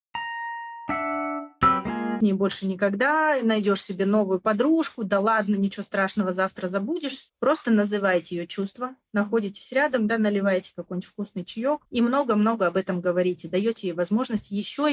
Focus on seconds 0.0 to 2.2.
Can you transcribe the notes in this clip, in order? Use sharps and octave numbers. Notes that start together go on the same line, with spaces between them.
A#5
D4 E5 F#5
F#3 C4 G4 B4 E6
G#3 A#3 F4 G#4